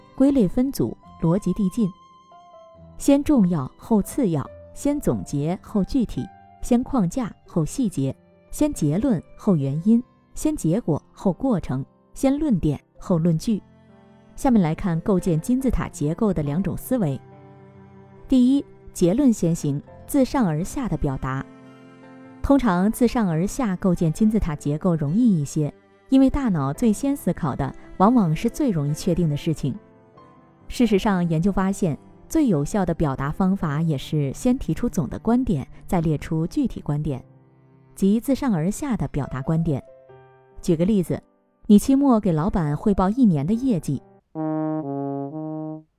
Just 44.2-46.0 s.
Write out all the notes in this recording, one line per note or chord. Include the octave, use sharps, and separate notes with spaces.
D#3
C#3
D#3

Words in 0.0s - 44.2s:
归类分组，逻辑递进。先重要后次要，先总结后具体，先框架后细节，先结论后原因，先结果后过程，先论点后论据。下面来看构建金字塔结构的两种思维。第一，结论先行，自上而下的表达。通常自上而下构建金字塔结构容易一些，因为大脑最先思考的往往是最容易确定的事情。事实上，研究发现，最有效的表达方法也是先提出总的观点，再列出具体观点，即自上而下的表达观点。举个例子，你期末给老板汇报一年的业绩。